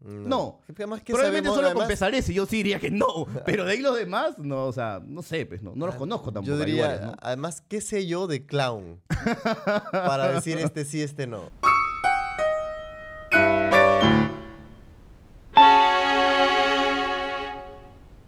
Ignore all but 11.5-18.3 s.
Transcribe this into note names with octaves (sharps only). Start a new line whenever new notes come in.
C#6 D#6 E6 C#7
F#5 G5
D#5
G2 E4 F#6 C#7 D#7
G2 C#5 D5 A6 D7
D2 A2 G7
C#4 F#4 G#4 A5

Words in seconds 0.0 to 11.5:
No. Que además, ¿qué Probablemente sabemos? solo Además- con Pesares y yo sí diría que no. Pero de ahí los demás, no, o sea, no sé, pues no, no los conozco tampoco. Ah, Yo diría, ¿no? además, ¿qué sé yo de Clown? para decir este sí, este no.